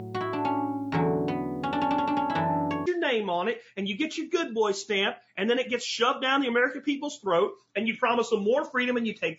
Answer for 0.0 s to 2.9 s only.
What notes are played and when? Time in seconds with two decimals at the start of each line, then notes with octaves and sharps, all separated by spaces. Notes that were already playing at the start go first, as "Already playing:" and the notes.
Already playing: A2 F#3
0.14 F#4
0.21 E4
0.33 D4
0.45 C#4
0.92 E2 D3 F#3
1.28 B3
1.63 C#4
1.73 D4
1.81 C#4
1.91 D4
1.98 C#4
2.07 D4
2.17 C#4
2.30 E4
2.35 F#2 E3 D4
2.71 C#5